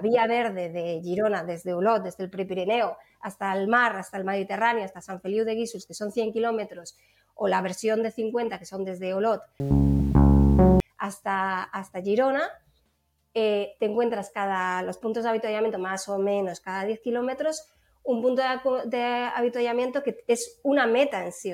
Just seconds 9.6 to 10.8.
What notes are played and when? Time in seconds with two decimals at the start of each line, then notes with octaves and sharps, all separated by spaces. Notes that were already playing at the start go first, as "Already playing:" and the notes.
Already playing: C#3
9.71 C#2
10.15 C#2
10.59 F#3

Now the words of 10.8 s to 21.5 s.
hasta, hasta Girona, eh, te encuentras cada, los puntos de habituallamiento más o menos cada 10 kilómetros un punto de, de, habituallamiento que es una meta en sí.